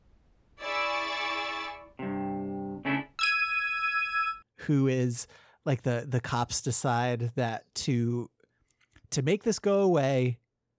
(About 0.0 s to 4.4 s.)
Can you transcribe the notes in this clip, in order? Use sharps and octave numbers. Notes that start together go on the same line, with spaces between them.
E4 G#4 D5 C#6 E6 A6
G2 C3
C#3 A3 C#4 D4 E4
E6 G#6 D#7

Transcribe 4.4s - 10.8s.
who is like the the cops decide that to to make this go away